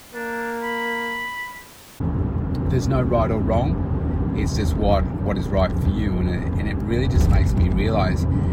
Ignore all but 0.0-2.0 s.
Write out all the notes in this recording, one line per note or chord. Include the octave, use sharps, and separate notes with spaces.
A#3 D4
B5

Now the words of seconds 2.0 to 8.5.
There's no right or wrong. It's just what what is right for you, and it, and it really just makes me realize